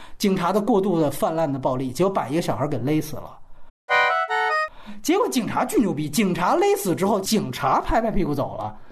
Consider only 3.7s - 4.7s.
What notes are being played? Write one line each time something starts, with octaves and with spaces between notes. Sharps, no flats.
B4 D5 D#5 F#5 G5 C6
E5 F#5
A4 F#5 A#5
D#5 D#6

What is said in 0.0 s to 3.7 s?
警察的过度的泛滥的暴力，结果把一个小孩给勒死了，